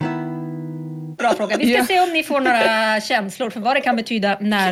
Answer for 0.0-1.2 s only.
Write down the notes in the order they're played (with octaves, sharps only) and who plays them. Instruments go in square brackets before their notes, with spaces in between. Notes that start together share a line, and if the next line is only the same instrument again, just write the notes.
[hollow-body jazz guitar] D#3 B3 E4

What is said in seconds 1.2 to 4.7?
bra fråga. Vi ska Ja. se om ni får några känslor för vad det kan betyda när